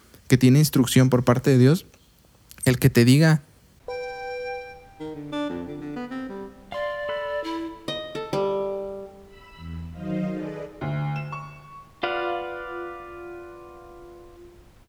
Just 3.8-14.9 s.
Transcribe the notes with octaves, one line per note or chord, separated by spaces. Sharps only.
B4 G5
D#3
D3
D4
F2
D3
D3
B3
C4
G3
D5 F5 C6
A4 B5 F#6
E4
D#5
A4
G3
B5 E6
E2
D#3 F#3 D#4 C5 D#5 F5
G#4 A4 B4 D5 D#5
D2
E7
C#6
F4 B4 D5 F5 F#5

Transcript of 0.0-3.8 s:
que tiene instrucción por parte de Dios, el que te diga,